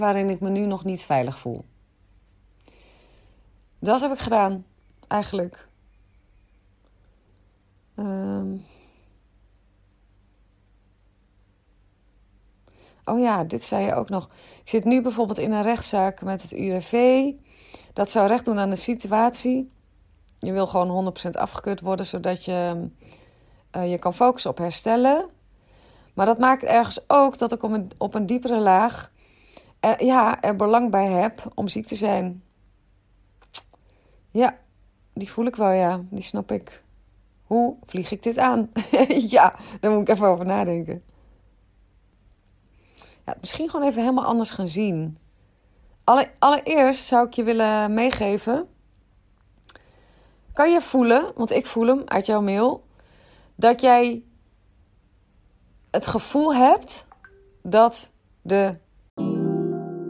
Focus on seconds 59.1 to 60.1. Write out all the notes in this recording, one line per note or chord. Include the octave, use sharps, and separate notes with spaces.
E3 G3 A#3 C#4 E4
G4
F4
F4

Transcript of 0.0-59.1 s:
waarin ik me nu nog niet veilig voel. Dat heb ik gedaan, eigenlijk. Um... Oh ja, dit zei je ook nog. Ik zit nu bijvoorbeeld in een rechtszaak met het UWV. Dat zou recht doen aan de situatie. Je wil gewoon 100% afgekeurd worden, zodat je uh, je kan focussen op herstellen. Maar dat maakt ergens ook dat ik op een, diepere laag er, ja, er belang bij heb om ziek te zijn. Ja, die voel ik wel, ja. Die snap ik. Hoe vlieg ik dit aan? ja, daar moet ik even over nadenken. Misschien gewoon even helemaal anders gaan zien. Alle, allereerst zou ik je willen meegeven. Kan je voelen, want ik voel hem uit jouw mail, dat jij het gevoel hebt dat de